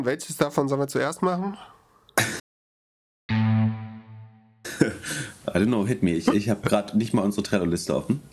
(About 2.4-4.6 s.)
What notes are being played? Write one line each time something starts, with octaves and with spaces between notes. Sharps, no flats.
A2